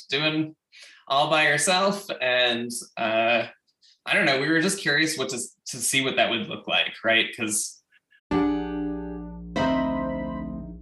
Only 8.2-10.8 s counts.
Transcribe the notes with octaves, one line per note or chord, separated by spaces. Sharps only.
A#1 D4 G4 G#4 F#5
D2 C4 D#4 C5 D#5 E5 B5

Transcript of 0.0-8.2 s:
doing all by herself and uh, i don't know we were just curious what to, to see what that would look like right because